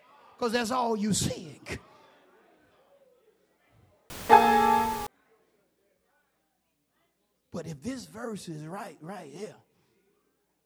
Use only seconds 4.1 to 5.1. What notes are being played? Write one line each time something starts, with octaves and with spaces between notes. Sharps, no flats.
A#3 G#4 A4 G#5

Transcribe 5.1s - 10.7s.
But if this verse is right, right here,